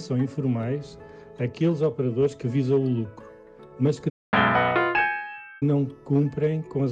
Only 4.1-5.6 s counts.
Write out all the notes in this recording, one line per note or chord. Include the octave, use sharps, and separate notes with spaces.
B1 F#2 G#3 G7
B4 D#5 F#5
F4
G#5 G6 C#7 E7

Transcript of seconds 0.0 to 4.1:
são informais aqueles operadores que visam o lucro, mas que